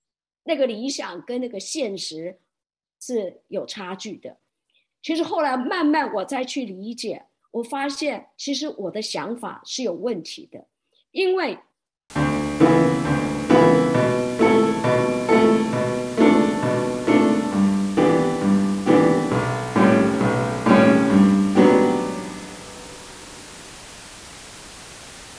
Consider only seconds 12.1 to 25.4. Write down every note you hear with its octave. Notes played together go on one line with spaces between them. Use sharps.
D2
C#3 E3 B3 E4
D2
C#3 E3 B3 E4
B2
A3 E4 A4
B2
A3 E4 A4
B2
A3 D4 A4
B2
A3 D4 A4
G2
E3 B3 D4 G4
G2
E3 B3 D4 G4
B1
A2 G3 C#4
B1
A2 G3 C#4
G2
F#3 B3 D4 G4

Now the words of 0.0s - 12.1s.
那个理想跟那个现实是有差距的。其实后来慢慢我再去理解，我发现其实我的想法是有问题的。因为